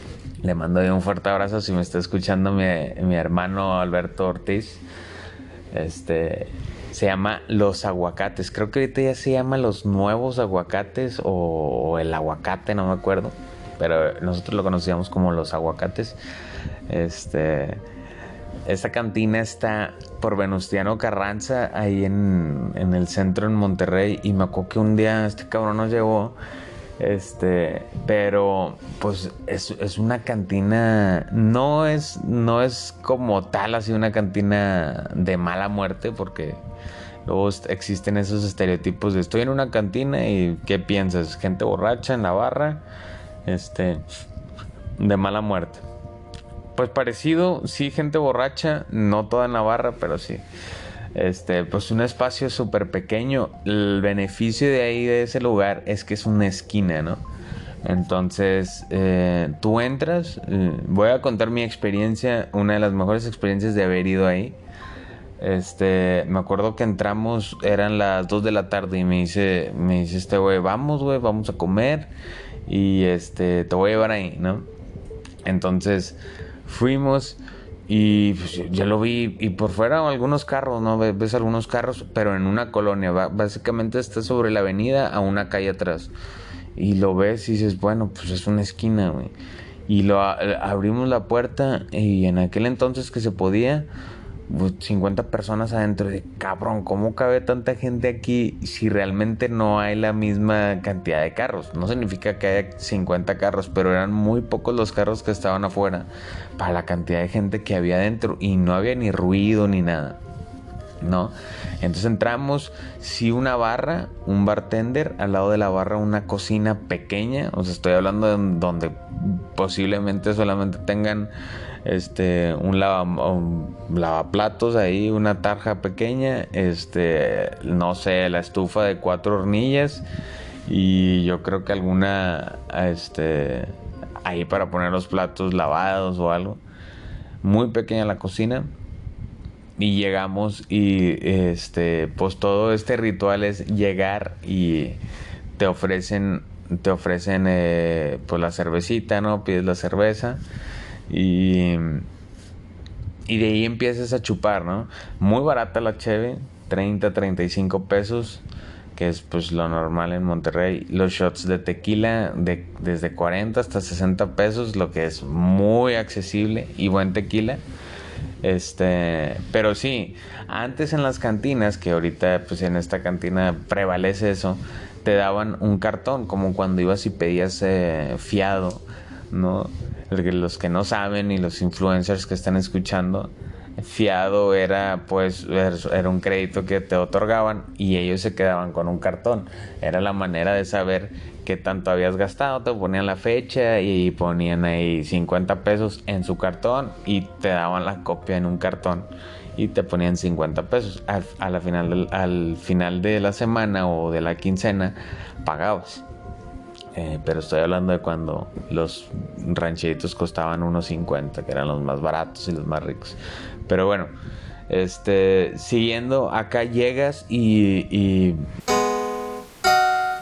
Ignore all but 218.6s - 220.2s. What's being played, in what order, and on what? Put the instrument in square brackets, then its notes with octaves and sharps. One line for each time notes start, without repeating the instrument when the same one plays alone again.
[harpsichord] G#3 B3
[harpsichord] F#4 D#5 [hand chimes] F#5 F6